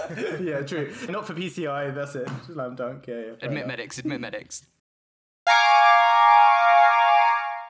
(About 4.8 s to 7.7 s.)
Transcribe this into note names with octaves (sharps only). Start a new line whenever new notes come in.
F5 G#5 A#5 C#6 D6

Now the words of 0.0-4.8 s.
yeah, true. Not for PCI, that's it. Slam dunk. Yeah, yeah admit enough. medics, admit medics.